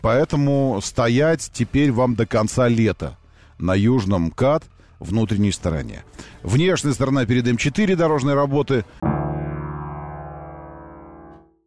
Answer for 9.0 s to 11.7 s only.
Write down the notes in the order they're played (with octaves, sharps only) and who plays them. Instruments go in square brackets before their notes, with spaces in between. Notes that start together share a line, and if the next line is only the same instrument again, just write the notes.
[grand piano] A1 D2